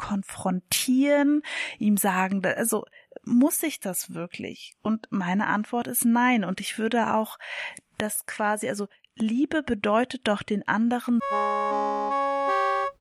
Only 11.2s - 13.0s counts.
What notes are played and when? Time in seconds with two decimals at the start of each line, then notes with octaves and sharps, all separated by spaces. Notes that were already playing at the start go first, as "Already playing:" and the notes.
Already playing: C#5
11.31 G#3
11.70 C#4
12.10 C#5
12.48 G4